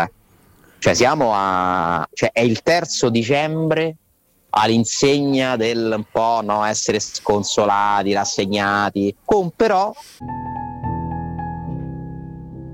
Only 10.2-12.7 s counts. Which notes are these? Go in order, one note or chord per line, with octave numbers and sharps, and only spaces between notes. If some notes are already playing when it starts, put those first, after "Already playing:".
Already playing: E1 E2 C#3 E3 G#5
A5
A5
G#5
E1 E2 C#3 E3 A5
G#5
G#5
C2 C3 E3
C3 E3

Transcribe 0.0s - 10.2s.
Eh? Cioè, siamo a. Cioè, è il terzo dicembre all'insegna del un po' no, essere sconsolati, rassegnati, con però